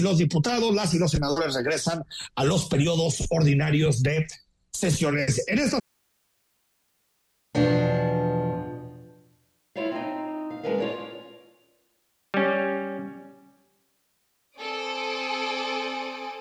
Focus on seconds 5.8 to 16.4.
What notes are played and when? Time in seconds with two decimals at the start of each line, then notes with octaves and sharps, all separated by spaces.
7.55 E2 B2 F3 D4
9.75 E4 F4 C#5 E5 F5
9.92 C4 D#4
10.50 F5
10.63 G#3 C4 C#4 A#4 B4 F5
10.78 F4 C#5 D5
12.34 G3 C#4
14.59 C4 A4 D5 G#5 D#6 D7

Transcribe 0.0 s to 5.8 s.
los diputados, las y los senadores regresan a los periodos ordinarios de sesiones. En esta